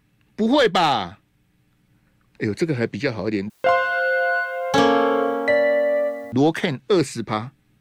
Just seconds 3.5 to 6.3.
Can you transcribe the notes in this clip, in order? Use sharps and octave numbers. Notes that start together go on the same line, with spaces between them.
C5 F5 C6 F#6
A#3 C#4 A4
D5 B6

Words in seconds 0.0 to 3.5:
不会吧？哎呦，这个还比较好一点。